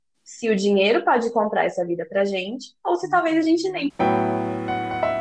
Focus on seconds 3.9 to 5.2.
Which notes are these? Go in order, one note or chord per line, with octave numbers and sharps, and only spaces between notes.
A2 F#3 B3 E4 G5
F#5
F#5
E5